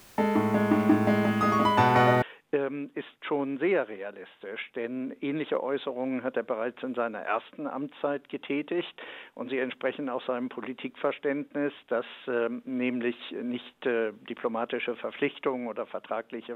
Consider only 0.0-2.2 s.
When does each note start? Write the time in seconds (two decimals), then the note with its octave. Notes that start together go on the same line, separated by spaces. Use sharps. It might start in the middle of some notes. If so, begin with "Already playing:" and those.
0.18 G#3 A4
0.35 A2
0.54 G#3
0.71 A2
0.89 A2
1.07 G#3
1.25 G#3
1.41 G#3 D#6
1.52 C#6
1.60 G#3
1.65 B5
1.77 B2 F#5 A5
1.95 B2 D#5 F#5
2.07 D#5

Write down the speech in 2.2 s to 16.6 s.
ähm, ist schon sehr realistisch. Denn ähnliche Äußerungen hat er bereits in seiner ersten Amtszeit getätigt und sie entsprechen auch seinem Politikverständnis, das ähm, nämlich nicht äh, diplomatische Verpflichtungen oder vertragliche